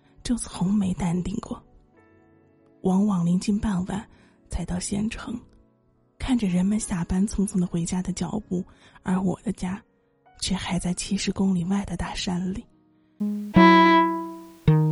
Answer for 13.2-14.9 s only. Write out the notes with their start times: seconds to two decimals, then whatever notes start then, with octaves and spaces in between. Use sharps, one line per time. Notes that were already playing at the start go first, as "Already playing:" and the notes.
Already playing: G#3
13.56 F#3 E4
14.68 D#3